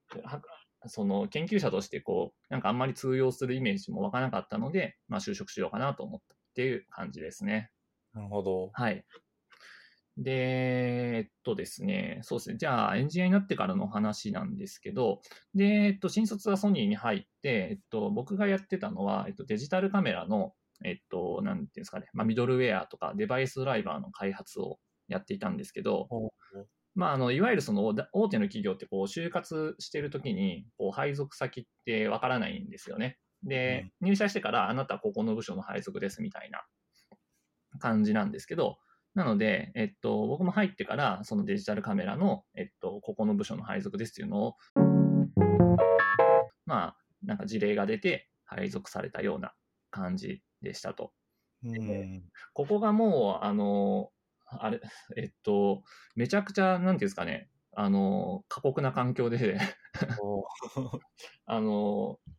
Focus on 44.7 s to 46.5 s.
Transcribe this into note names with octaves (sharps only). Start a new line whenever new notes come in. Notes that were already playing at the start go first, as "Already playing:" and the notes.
D3 F#3 A3 C#4
G2 F3 G#4
F2 A2 F3
A#4 C#5 E5
C#6 E6 G#6 A6
A#4 C5 E5 G#5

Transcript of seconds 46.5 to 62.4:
まあ、なんか事例が出て配属されたような感じでしたと。うん。ここがもう、あの、あれ、えっと、めちゃくちゃ、なんていうんですかね、あの、過酷な環境で、あの、